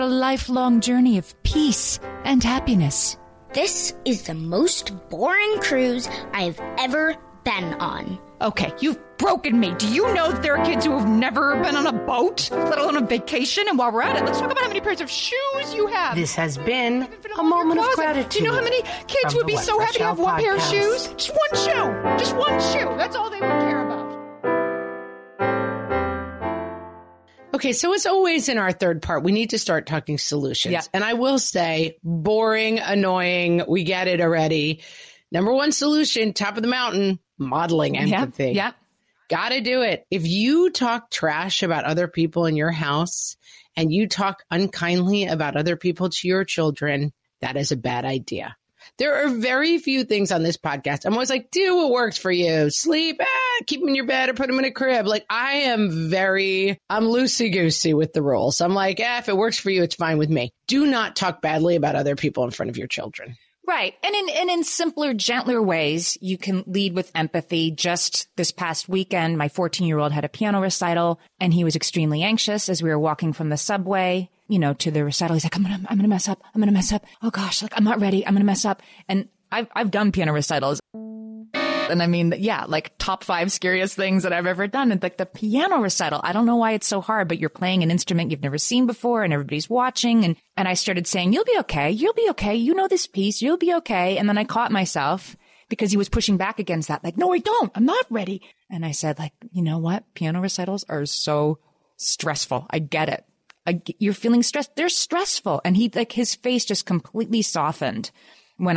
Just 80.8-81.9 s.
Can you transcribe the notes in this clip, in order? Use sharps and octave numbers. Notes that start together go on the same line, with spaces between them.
A3
C4 C#4 D#4 E4 F#4 D5 D#5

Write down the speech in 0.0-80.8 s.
a lifelong journey of peace and happiness. This is the most boring cruise I've ever been on. Okay, you've broken me. Do you know that there are kids who have never been on a boat, let alone a vacation? And while we're at it, let's talk about how many pairs of shoes you have. This has been Fit a all moment of closet. gratitude. Do you know how many kids would be so happy to have Hell one pair of shoes? Just one shoe. Just one shoe. That's all they would care about. Okay, so as always in our third part, we need to start talking solutions. Yeah. And I will say, boring, annoying, we get it already. Number one solution, top of the mountain, modeling empathy. Yeah. Gotta do it. If you talk trash about other people in your house and you talk unkindly about other people to your children, that is a bad idea. There are very few things on this podcast. I'm always like, do what works for you. Sleep, ah, keep them in your bed or put them in a crib. Like I am very, I'm loosey goosey with the rules. I'm like, ah, if it works for you, it's fine with me. Do not talk badly about other people in front of your children. Right. And in, and in simpler, gentler ways, you can lead with empathy. Just this past weekend, my 14 year old had a piano recital and he was extremely anxious as we were walking from the subway, you know, to the recital. He's like, I'm going to, I'm going to mess up. I'm going to mess up. Oh gosh, like I'm not ready. I'm going to mess up. And I've, I've done piano recitals